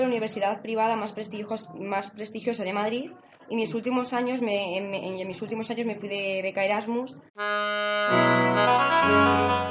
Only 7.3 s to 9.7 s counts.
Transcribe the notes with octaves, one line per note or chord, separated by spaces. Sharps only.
G#3
B2 F#3 B3 E4
G#3
B3
C#4
E4
F#2 C#3 G#3 C#4
B3
B3